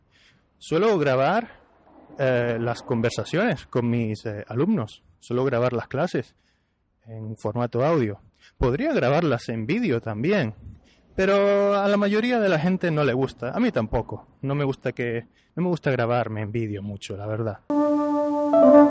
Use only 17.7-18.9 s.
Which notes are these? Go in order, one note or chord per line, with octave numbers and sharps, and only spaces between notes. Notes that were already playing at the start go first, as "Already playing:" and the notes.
Already playing: D4
E5
C4 D5
D4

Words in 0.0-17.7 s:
suelo grabar eh, las conversaciones con mis eh, alumnos. Suelo grabar las clases en formato audio. Podría grabarlas en vídeo también, pero a la mayoría de la gente no le gusta. A mí tampoco. No me gusta que no me gusta grabarme en vídeo mucho, la verdad.